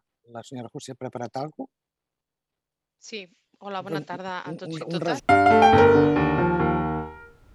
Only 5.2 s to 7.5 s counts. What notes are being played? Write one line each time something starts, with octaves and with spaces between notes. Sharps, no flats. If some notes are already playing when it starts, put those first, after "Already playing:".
G2 F5
A3 F5
G5
G1
A#4
D3
D#2
F3
D#2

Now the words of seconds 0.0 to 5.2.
la senyora Juste ha preparat alguna cosa. Sí, hola, bona tarda a tots un, i un, totes.